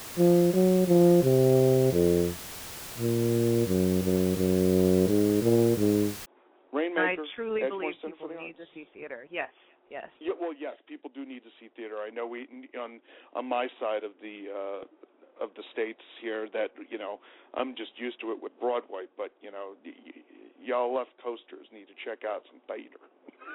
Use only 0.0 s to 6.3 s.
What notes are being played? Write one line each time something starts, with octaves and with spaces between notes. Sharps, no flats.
F3
F#3
F3
C3
F2
A#2
F#2
F#2
F#2
G#2
A#2
G#2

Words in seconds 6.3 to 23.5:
Rainmaker. I truly Edgemar believe Center people need to see theater. Yes, yes. Yeah, well, yes, people do need to see theater. I know we on on my side of the uh of the states here that you know I'm just used to it with Broadway, but you know y- y- y'all left coasters need to check out some theater.